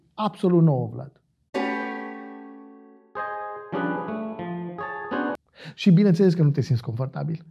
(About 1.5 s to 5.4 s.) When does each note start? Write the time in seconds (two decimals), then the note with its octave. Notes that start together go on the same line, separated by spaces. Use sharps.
1.54 A3 C#4 F#4 G4 B4
3.15 G#4 C5 D#5 G#5
3.72 F3 G3 C#4 D4 G#4 B4
4.08 A3
4.39 F3
4.78 G#4 C#5 A5
5.11 B3 C#4 D4 F#4 C5 C#5